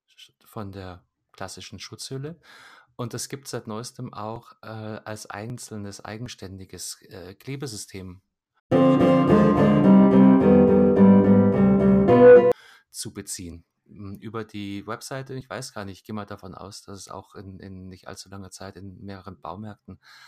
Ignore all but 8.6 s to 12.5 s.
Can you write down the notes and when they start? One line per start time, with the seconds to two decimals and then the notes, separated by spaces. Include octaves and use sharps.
8.71 D3 F3 C4
9.00 D3 F3 C4
9.28 D#2 D3 F3 G#3 D4
9.55 D#2 D3 F3 G#3 D4
9.83 C3 G3 C4 D#4
10.11 C3 G3 C4 D#4
10.40 F2 D#3 G3 B3
10.67 F2 D#3 G3 B3
10.96 G#2 G3 B3 D4
11.24 G#2 G3 B3 D4
11.52 D2 C3 G3
11.80 D2 C3 G3
12.08 B2 B3 F4 B4
12.36 F4 B4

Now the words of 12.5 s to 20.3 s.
zu beziehen über die Webseite, ich weiß gar nicht, ich gehe mal davon aus, dass es auch in, in nicht allzu langer Zeit in mehreren Baumärkten